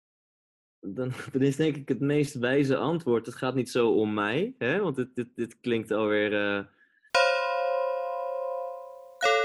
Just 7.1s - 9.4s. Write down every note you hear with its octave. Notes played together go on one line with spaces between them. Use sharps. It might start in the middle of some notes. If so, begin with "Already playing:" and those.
C5 C#5 F5 B5 C6
A4 C#5 F5 F#6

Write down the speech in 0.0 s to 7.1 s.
dan, dan, is denk ik het meest wijze antwoord. Het gaat niet zo om mij, hè? want dit, dit, dit klinkt alweer uh,